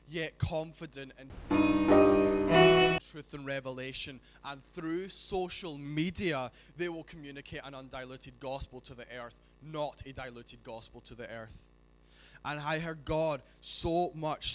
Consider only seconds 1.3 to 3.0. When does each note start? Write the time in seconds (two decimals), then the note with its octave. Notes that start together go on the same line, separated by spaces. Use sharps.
1.51 G2 D#4
1.88 G2 G4 D#5
2.49 E3 F#4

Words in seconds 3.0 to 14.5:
truth and revelation. And through social media they will communicate an undiluted gospel to the earth not a diluted gospel to the earth and I heard God so much